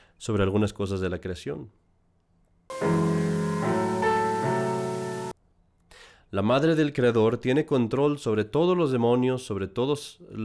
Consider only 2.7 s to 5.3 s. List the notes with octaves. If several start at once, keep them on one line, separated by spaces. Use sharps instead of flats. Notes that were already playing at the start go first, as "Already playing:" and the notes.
Already playing: C5
F#2 E3 G#3
A2 F#3 A3
A4
C3 F#3 A3